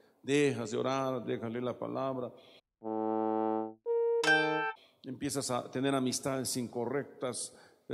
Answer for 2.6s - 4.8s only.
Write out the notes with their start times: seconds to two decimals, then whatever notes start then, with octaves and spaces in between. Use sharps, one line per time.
2.84 A2
3.87 A#4
4.24 D#3 A4 G5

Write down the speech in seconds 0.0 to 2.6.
Dejas de orar, dejas de leer la palabra,